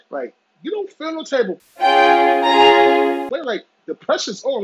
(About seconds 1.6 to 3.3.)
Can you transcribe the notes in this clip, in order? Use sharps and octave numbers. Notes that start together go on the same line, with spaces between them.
C#4 F4 G#4 G5
C#4 F4 G#4 A#5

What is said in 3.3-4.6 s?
Like the pressure's on.